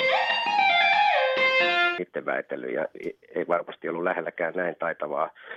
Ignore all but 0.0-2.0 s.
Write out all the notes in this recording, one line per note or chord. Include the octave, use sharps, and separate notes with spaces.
C5
A#5
A#5
G#5
G5
F5
G5
G#5
C5
C5
F4